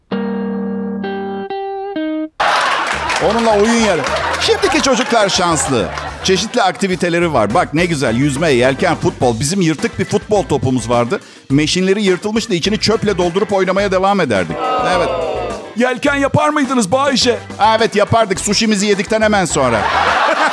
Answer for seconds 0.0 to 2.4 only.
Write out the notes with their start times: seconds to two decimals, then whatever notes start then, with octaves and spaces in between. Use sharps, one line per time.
0.12 G2 G3 A#3 A#4
1.04 G4
1.50 G4
1.96 D#4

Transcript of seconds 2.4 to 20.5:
Onunla oyun yarı. Şimdiki çocuklar şanslı. Çeşitli aktiviteleri var. Bak ne güzel yüzme, yelken, futbol. Bizim yırtık bir futbol topumuz vardı. Meşinleri yırtılmıştı. İçini çöple doldurup oynamaya devam ederdik. Evet. Yelken yapar mıydınız Bayşe? Evet yapardık sushimizi yedikten hemen sonra.